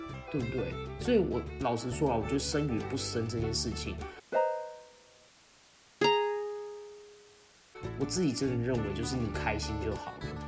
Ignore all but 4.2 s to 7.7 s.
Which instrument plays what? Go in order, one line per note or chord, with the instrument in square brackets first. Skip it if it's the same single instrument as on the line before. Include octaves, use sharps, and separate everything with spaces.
[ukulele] B4 C5 D#5 A#5
[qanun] G#4 A#5